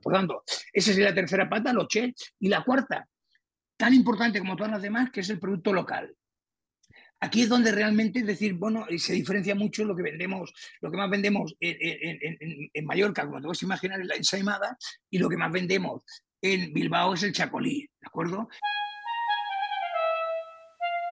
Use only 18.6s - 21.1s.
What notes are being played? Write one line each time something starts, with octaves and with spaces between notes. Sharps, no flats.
G#5
A#5
G#5
G5
G#5
G5
F5
E5
F5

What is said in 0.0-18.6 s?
Por tanto, esa es la tercera pata, los chefs, y la cuarta, tan importante como todas las demás, que es el producto local. Aquí es donde realmente, es decir, bueno, se diferencia mucho lo que vendemos, lo que más vendemos en, en, en, en Mallorca, como te puedes imaginar, es la ensaimada, y lo que más vendemos en Bilbao es el chacolí, ¿de acuerdo?